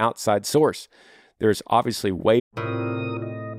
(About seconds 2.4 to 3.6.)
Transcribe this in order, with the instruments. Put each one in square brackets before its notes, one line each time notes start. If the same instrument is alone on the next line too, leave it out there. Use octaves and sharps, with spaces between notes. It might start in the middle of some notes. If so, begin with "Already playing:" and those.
[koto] A2 [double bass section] C3 [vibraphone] E4 F4 D5 [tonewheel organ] A#4 D#6
[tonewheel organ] D#5